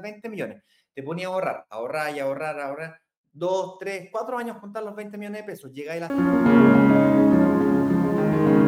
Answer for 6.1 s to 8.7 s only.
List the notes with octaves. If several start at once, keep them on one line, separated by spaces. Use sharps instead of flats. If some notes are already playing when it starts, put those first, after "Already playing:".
Already playing: C#4
F3
A#3
C#3
G#3
C#3
D#4
G#3
C#4
F3
G#3
C#3
G#3
F3
G#3
D#3
G#3
C#3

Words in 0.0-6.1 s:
20 millones. Te ponía a ahorrar, ahorrar y ahorrar, ahorrar, dos, tres, cuatro años juntar los 20 millones de pesos. Llega a la